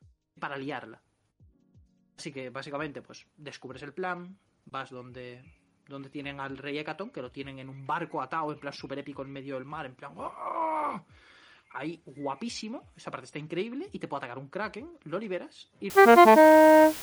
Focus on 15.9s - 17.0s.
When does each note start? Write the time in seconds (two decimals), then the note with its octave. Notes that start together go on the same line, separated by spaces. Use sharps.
15.97 G4
16.06 A#3
16.16 F4
16.26 A3
16.36 D#4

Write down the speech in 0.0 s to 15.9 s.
Para liarla. Así que básicamente, pues, descubres el plan, vas donde, donde tienen al rey Hecaton, que lo tienen en un barco atado, en plan súper épico en medio del mar, en plan. ¡Oh! ahí guapísimo, esa parte está increíble, y te puede atacar un Kraken, lo liberas, y